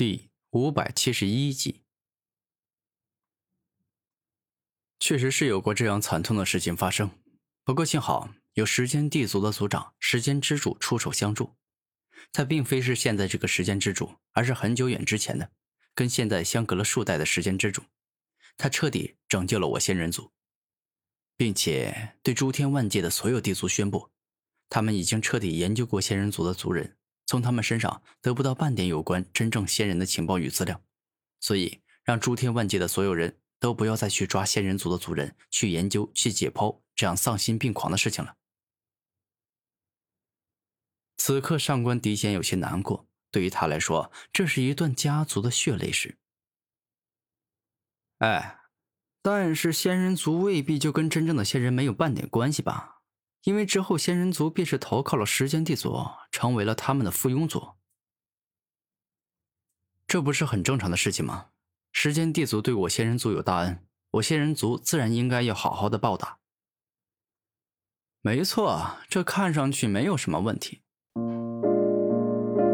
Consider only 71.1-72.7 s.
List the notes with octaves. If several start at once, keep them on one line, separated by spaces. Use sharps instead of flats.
A#2
G#3 D4 F4
A#2
G#3 D4 F4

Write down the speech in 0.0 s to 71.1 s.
第五百七十一集，确实是有过这样惨痛的事情发生。不过幸好有时间地族的族长时间之主出手相助。他并非是现在这个时间之主，而是很久远之前的，跟现在相隔了数代的时间之主。他彻底拯救了我仙人族，并且对诸天万界的所有地族宣布，他们已经彻底研究过仙人族的族人。从他们身上得不到半点有关真正仙人的情报与资料，所以让诸天万界的所有人都不要再去抓仙人族的族人去研究、去解剖这样丧心病狂的事情了。此刻上官狄仙有些难过，对于他来说，这是一段家族的血泪史。哎，但是仙人族未必就跟真正的仙人没有半点关系吧？因为之后，仙人族便是投靠了时间地族，成为了他们的附庸族。这不是很正常的事情吗？时间地族对我仙人族有大恩，我仙人族自然应该要好好的报答。没错，这看上去没有什么问题，